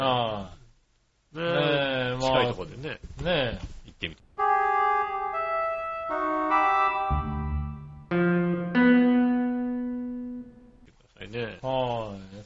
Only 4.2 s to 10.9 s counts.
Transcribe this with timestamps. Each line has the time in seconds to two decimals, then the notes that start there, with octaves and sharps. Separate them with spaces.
4.38 G4 G#4
5.33 E5
6.10 D#4 F#4
6.50 G4 B5 D6 E6
7.10 D2
8.11 F3
8.75 B3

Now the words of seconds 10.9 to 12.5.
ねえ。。はい。